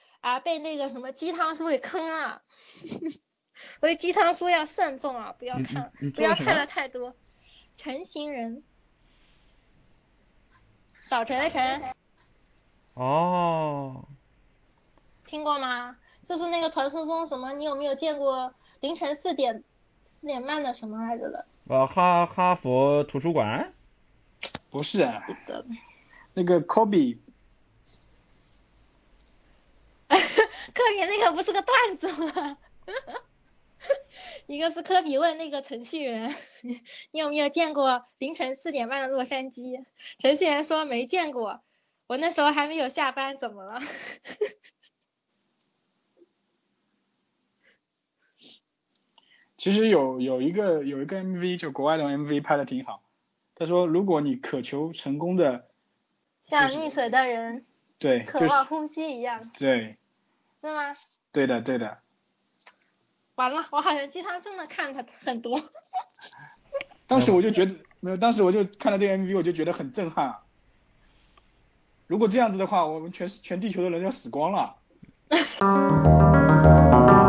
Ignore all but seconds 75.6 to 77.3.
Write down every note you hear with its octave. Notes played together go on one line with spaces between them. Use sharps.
G3
C#4
D#3
D#2
G3
C#4
D#3
D#2
C#4
B2
G3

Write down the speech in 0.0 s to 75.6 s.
啊被那个什么鸡汤书给坑了。所以鸡汤书要慎重啊，不要看，不要看的太多。晨行人，早晨的晨。哦。听过吗？就是那个传说中什么？你有没有见过凌晨四点四点半的什么来着的？呃，哈哈佛图书馆。不是。那个科比。科比那个不是个段子吗？一个是科比问那个程序员，你有没有见过凌晨四点半的洛杉矶？程序员说没见过，我那时候还没有下班，怎么了？其实有有一个有一个 MV，就国外的 MV 拍的挺好。他说，如果你渴求成功的，像溺水的人，对，渴望呼吸一样，对，是吗？对的，对的。完了，我好像鸡汤真的看他很多。当时我就觉得没有，当时我就看了这个 MV，我就觉得很震撼。如果这样子的话，我们全全地球的人要死光了。